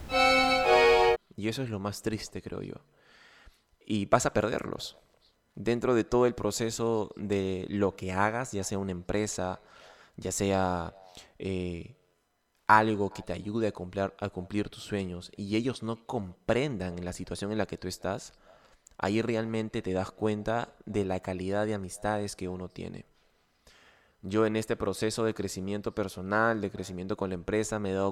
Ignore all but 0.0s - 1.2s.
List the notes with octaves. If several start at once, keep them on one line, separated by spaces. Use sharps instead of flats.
C4 F#5 G5 E6 C#7
F#4 A#4 D#5 F#5 G#5